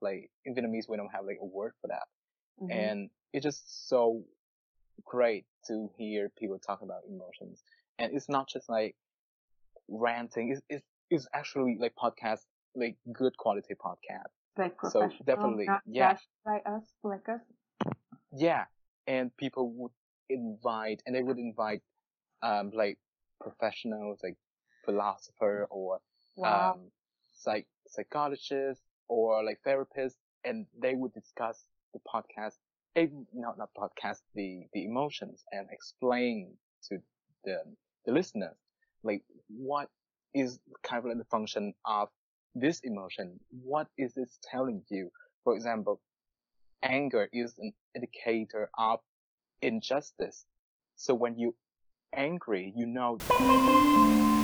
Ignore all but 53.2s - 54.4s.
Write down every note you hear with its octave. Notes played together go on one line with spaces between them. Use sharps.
B4
C4
C5
D4 C5
A3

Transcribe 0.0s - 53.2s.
like in Vietnamese we don't have like a word for that. Mhm. and it's just so great to hear people talk about emotions. And it's not just like ranting. It's it's, it's actually like podcast, like good quality podcast. like so definitely, not yeah. by us, like us. Yeah, and people would invite, and they would invite, um, like professionals, like philosopher or Wow. um, psych psychologists or like therapists, and they would discuss the podcast, eh, not not podcast, the the emotions, and explain to the the listeners like what is kind of like the function of this emotion. What is this telling you? For example, anger is an indicator of injustice. So when you angry, you know